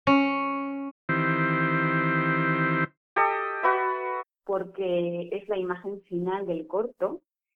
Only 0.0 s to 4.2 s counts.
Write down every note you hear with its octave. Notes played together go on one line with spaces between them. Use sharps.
C#4
D#3 E3 C4 E4 G4 C5
G4 A4 D#5
F#4 B4 E5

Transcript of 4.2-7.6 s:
porque es la imagen final del corto,